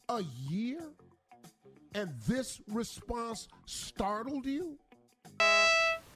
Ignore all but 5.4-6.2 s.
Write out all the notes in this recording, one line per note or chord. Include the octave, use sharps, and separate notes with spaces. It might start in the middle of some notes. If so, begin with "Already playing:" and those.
Already playing: G#3 E5